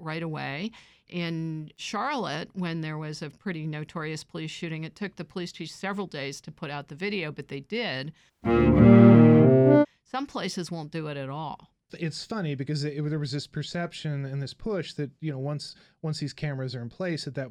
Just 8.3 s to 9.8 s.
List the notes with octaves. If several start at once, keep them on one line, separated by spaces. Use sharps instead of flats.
D2 A#2
A#2 G3
D#3
C3
D4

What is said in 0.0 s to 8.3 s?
right away. In Charlotte, when there was a pretty notorious police shooting, it took the police chief several days to put out the video, but they did.